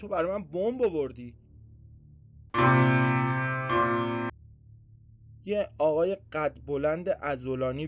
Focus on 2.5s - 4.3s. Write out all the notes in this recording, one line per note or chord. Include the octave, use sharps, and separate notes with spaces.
A#2
C3
A#2